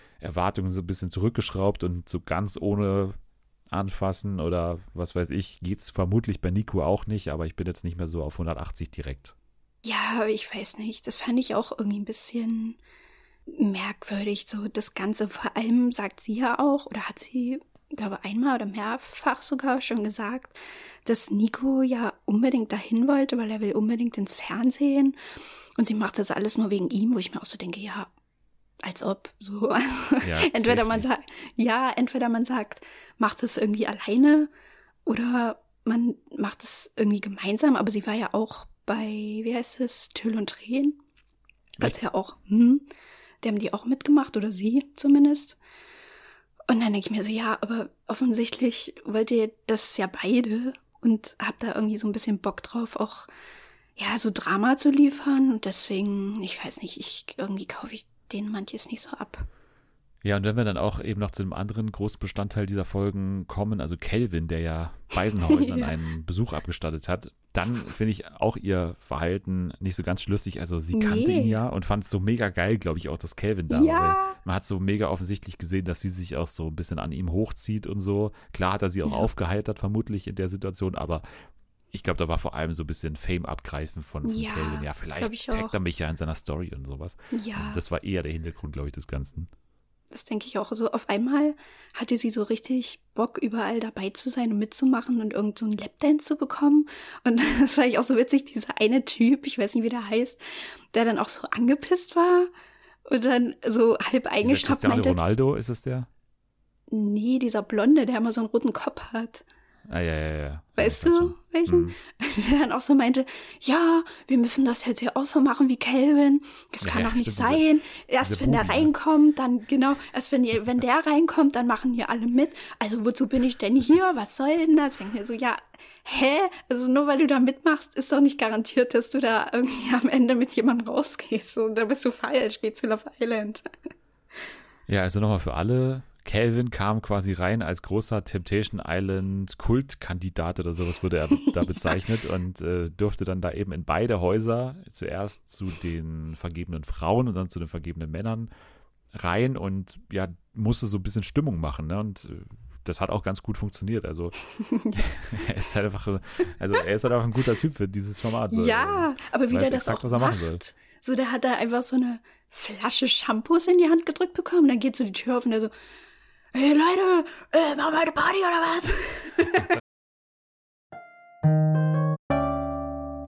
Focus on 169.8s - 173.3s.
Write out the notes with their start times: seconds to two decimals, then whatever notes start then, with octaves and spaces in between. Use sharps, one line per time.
170.92 F5
171.43 D#3
171.74 C5
171.94 C#5
172.30 D2 C#4 D5 E5 G5 D6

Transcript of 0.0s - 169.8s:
Erwartungen so ein bisschen zurückgeschraubt und so ganz ohne anfassen oder was weiß ich, geht es vermutlich bei Nico auch nicht, aber ich bin jetzt nicht mehr so auf 180 direkt. Ja, ich weiß nicht. Das fand ich auch irgendwie ein bisschen merkwürdig. So das Ganze, vor allem sagt sie ja auch, oder hat sie, glaube einmal oder mehrfach sogar schon gesagt, dass Nico ja unbedingt dahin wollte, weil er will unbedingt ins Fernsehen. Und sie macht das alles nur wegen ihm, wo ich mir auch so denke, ja, als ob so. Also, ja, entweder man sagt, ja, entweder man sagt, macht es irgendwie alleine oder man macht es irgendwie gemeinsam. Aber sie war ja auch bei, wie heißt es, Tüll und Tränen. Als ja auch, hm, die haben die auch mitgemacht oder sie zumindest. Und dann denke ich mir so, ja, aber offensichtlich wollt ihr das ja beide und habt da irgendwie so ein bisschen Bock drauf, auch ja, so Drama zu liefern. Und deswegen, ich weiß nicht, ich irgendwie kaufe ich denen manches nicht so ab. Ja, und wenn wir dann auch eben noch zu einem anderen Großbestandteil dieser Folgen kommen, also Kelvin, der ja Waisenhäusern ja. einen Besuch abgestattet hat, dann finde ich auch ihr Verhalten nicht so ganz schlüssig. Also sie kannte nee. ihn ja und fand es so mega geil, glaube ich, auch, dass Kelvin da ja. war. Man hat so mega offensichtlich gesehen, dass sie sich auch so ein bisschen an ihm hochzieht und so. Klar hat er sie auch ja. aufgeheitert, vermutlich in der Situation, aber ich glaube, da war vor allem so ein bisschen Fame abgreifen von, von ja, Calvin. Ja, vielleicht taggt er mich ja in seiner Story und sowas. Ja. Also das war eher der Hintergrund, glaube ich, des Ganzen. Das denke ich auch. So auf einmal hatte sie so richtig Bock, überall dabei zu sein und mitzumachen und irgend so einen Lapdance zu bekommen. Und das war ich auch so witzig, dieser eine Typ, ich weiß nicht, wie der heißt, der dann auch so angepisst war und dann so halb Cristiano meinte, Ronaldo, ist es der? Nee, dieser Blonde, der immer so einen roten Kopf hat. Ah, ja, ja, ja. Weißt ja, du, welchen? Hm. Der dann auch so meinte, ja, wir müssen das jetzt hier auch so machen wie Calvin. Das ja, kann doch nicht sein. Diese, erst diese wenn Buben, der reinkommt, dann, genau, erst wenn, ihr, wenn der reinkommt, dann machen hier alle mit. Also wozu bin ich denn hier? Was soll denn das? Ich denke mir so, ja, hä? Also nur weil du da mitmachst, ist doch nicht garantiert, dass du da irgendwie am Ende mit jemandem rausgehst. So, da bist du falsch, geh zu Love Island. Ja, also nochmal für alle Calvin kam quasi rein als großer Temptation Island Kultkandidat oder sowas wurde er da bezeichnet und äh, durfte dann da eben in beide Häuser zuerst zu den vergebenen Frauen und dann zu den vergebenen Männern rein und ja, musste so ein bisschen Stimmung machen, ne? Und äh, das hat auch ganz gut funktioniert. Also er ist halt einfach, also er ist halt auch ein guter Typ für dieses Format. So. Ja, aber wie der das exakt, auch macht. So, der hat da einfach so eine Flasche Shampoos in die Hand gedrückt bekommen. Dann geht so die Tür auf und der so, hey Leute, äh, machen wir eine Party oder was?